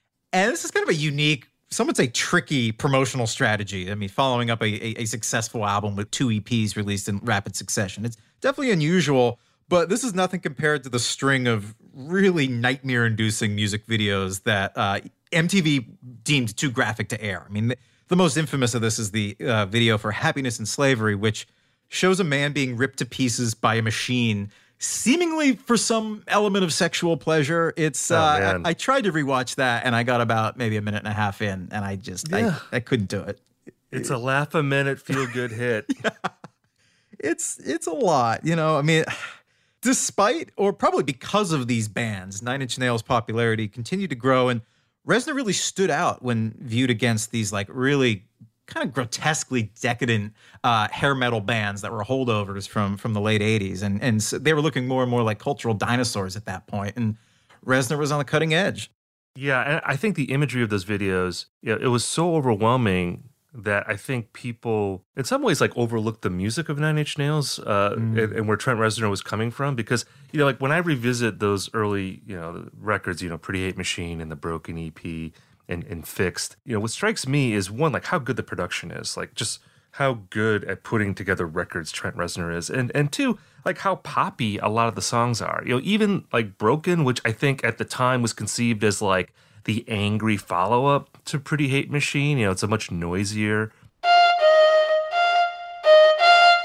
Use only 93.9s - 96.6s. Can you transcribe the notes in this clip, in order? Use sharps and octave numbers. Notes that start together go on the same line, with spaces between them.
F5
D#5
F5
D#5
F5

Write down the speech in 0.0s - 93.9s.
And this is kind of a unique, some would say tricky promotional strategy. I mean, following up a, a, a successful album with two EPs released in rapid succession. It's definitely unusual, but this is nothing compared to the string of really nightmare inducing music videos that uh, MTV deemed too graphic to air. I mean, the, the most infamous of this is the uh, video for Happiness and Slavery, which shows a man being ripped to pieces by a machine seemingly for some element of sexual pleasure. It's oh, uh, I, I, tried to rewatch that and I got about maybe a minute and a half in and I just yeah. I, I couldn't do it. It's a laugh a minute, feel good hit. yeah. It's it's a lot, you know. I mean, despite or probably because of these bands, Nine Inch Nails' popularity continued to grow, and Reznor really stood out when viewed against these like really kind of grotesquely decadent uh, hair metal bands that were holdovers from from the late 80s and and so they were looking more and more like cultural dinosaurs at that point and Reznor was on the cutting edge. Yeah, and I think the imagery of those videos, yeah, it was so overwhelming that I think people, in some ways, like overlooked the music of Nine Inch Nails uh, mm. and, and, where Trent Reznor was coming from. Because you know, like when I revisit those early, you know, records, you know, Pretty Hate Machine and the Broken EP, and, and fixed. You know, what strikes me is one, like how good the production is, like just how good at putting together records Trent Reznor is, and and two, like how poppy a lot of the songs are. You know, even like Broken, which I think at the time was conceived as like the angry follow up to Pretty Hate Machine. You know, it's a much noisier